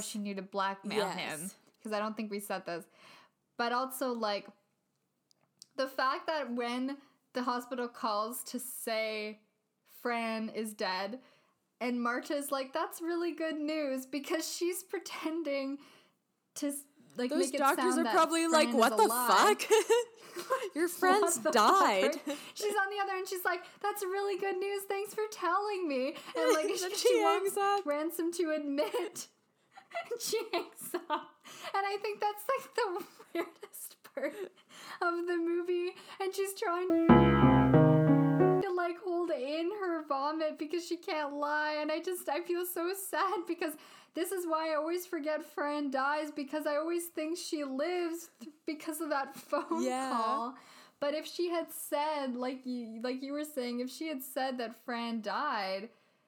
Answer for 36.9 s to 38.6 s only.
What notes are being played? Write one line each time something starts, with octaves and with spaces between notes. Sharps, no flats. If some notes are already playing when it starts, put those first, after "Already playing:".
Already playing: E4
C#2
C3
D#3
C#4
F#4